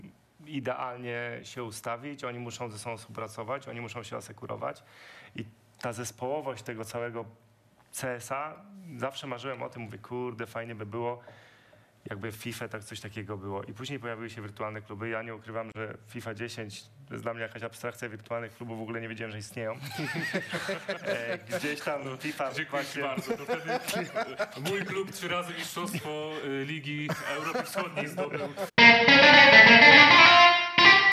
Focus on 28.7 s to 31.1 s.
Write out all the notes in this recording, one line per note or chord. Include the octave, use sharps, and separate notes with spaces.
A#3
C#4
D4
D4
C#4
A3
A#3
D4
C#4
D4
F4
E4
F4
F4
G4